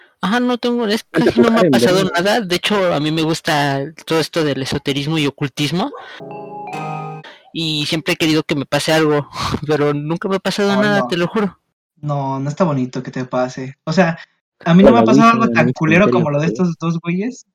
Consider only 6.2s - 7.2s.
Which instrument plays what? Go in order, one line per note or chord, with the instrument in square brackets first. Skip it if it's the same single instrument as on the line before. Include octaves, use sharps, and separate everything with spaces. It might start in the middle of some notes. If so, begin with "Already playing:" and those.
Already playing: [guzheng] C#3 E3 G3
[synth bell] G#5
F#5
[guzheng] D#3 G#3 C4 D#4 [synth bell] G5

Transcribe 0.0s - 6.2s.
Ajá, no tengo, es que Cuenta no me ha pasado nada. De hecho, a mí me gusta todo esto del esoterismo y ocultismo.